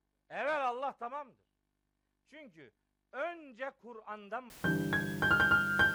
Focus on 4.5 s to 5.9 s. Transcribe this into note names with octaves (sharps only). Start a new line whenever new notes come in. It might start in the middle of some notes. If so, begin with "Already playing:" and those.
G1 G2 E3 G3 G6
G#6
G6
F6
G6
F6
G6